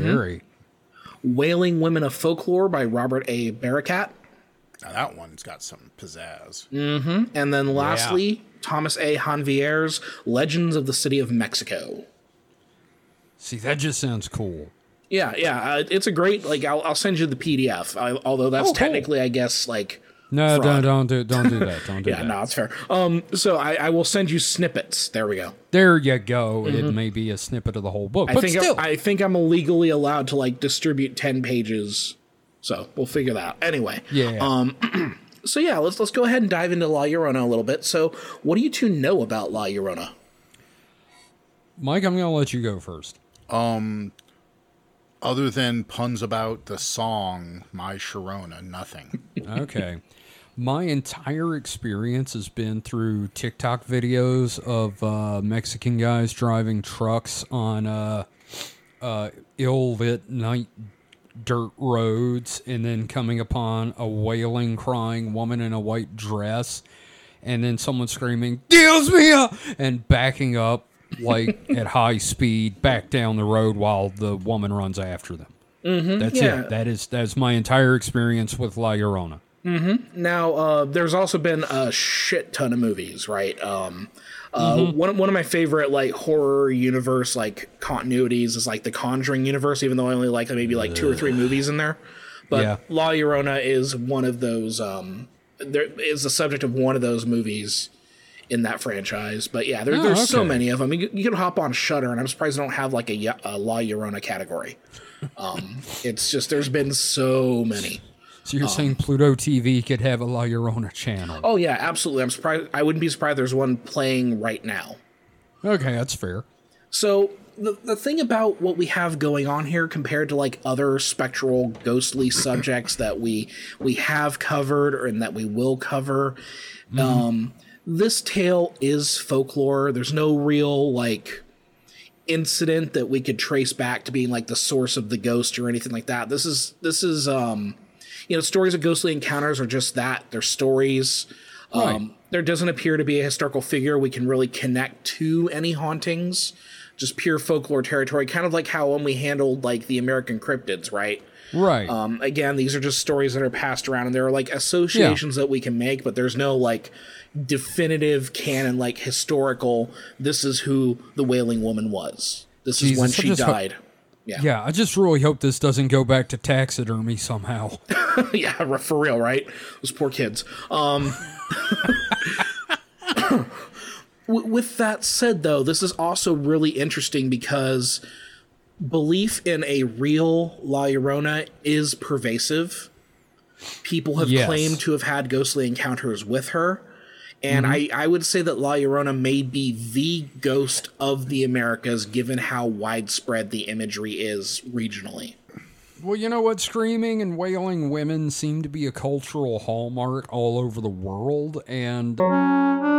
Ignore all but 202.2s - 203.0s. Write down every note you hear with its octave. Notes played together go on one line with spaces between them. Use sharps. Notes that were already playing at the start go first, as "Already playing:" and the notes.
Already playing: F#3
C#4
D4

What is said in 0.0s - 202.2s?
very Wailing Women of Folklore by Robert A. Barakat. Now that one's got some pizzazz. And then lastly, Thomas A. Hanvier's Legends of the City of Mexico. see that just sounds cool Yeah, yeah, uh, it's a great like. I'll, I'll send you the PDF. I, although that's Oh, cool. technically, I guess, like. no don't don't do don't do that don't do that. Yeah, that no, it's fair. Um, so I, I will send you snippets. There we go. there you go it may be a snippet of the whole book Mm-hmm. I but think still I think I'm illegally allowed to like distribute ten pages. So we'll figure that out. Anyway. yeah Um, So yeah, let's let's go ahead and dive into La Llorona a little bit. So, what do you two know about La Llorona? Mike I'm gonna let you go first Um, Other than puns about the song My Sharona, nothing. okay. My entire experience has been through TikTok videos of uh, Mexican guys driving trucks on uh, uh, ill lit night dirt roads and then coming upon a wailing, crying woman in a white dress and then someone screaming, Dios mio! and backing up like at high speed back down the road while the woman runs after them. Mm-hmm, That's yeah. it. That is that's my entire experience with La Llorona. Now, uh, there's also been a shit ton of movies, right? Um, uh, Mm-hmm. one one of my favorite like horror universe like continuities is like the Conjuring universe, even though I only like maybe like two or three movies in there. But Yeah. La Llorona is one of those. Um, there is the subject of one of those movies in that franchise. But yeah, there, Oh, there's so many of them. You, you can hop on Shudder, and I'm surprised they don't have like a, a La Llorona category. Um, it's just there's been so many. So you're saying Pluto TV could have a La Llorona channel? Oh yeah, absolutely. I'm surprised. I wouldn't be surprised. There's one playing right now. Okay, that's fair. So the the thing about what we have going on here compared to like other spectral ghostly subjects that we we have covered or and that we will cover, um, this tale is folklore. There's no real like incident that we could trace back to being like the source of the ghost or anything like that. This is this is um you know stories of ghostly encounters are just that. They're stories. Right. Um, there doesn't appear to be a historical figure we can really connect to any hauntings. Just pure folklore territory, kind of like how when we handled like the American cryptids, right? Right. Um, again, these are just stories that are passed around, and there are like associations that we can make, but there's no like definitive canon, like historical. This is who the Wailing Woman was. This is when she just ho- died. Yeah, yeah, I just really hope this doesn't go back to taxidermy somehow. yeah, for real, right? Those poor kids. Um, with that said, though, this is also really interesting because belief in a real La Llorona is pervasive. People have Yes. claimed to have had ghostly encounters with her. And I, I would say that La Llorona may be the ghost of the Americas, given how widespread the imagery is regionally. well, you know what? Screaming and wailing women seem to be a cultural hallmark all over the world, and